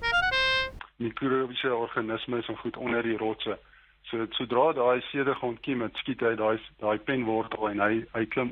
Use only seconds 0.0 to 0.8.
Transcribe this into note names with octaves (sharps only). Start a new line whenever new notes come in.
A#4
F5
F#5
C5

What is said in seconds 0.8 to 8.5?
mikrobiese organismes en goed onder die rotse. So sodra daai seder ontkiem het skiet hy daai daai penwortel en hy hy klim